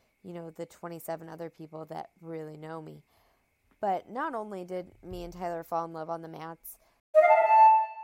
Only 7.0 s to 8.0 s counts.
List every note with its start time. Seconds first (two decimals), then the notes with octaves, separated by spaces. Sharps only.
7.15 D#5
7.22 F5
7.29 A5
7.36 E5
7.43 A5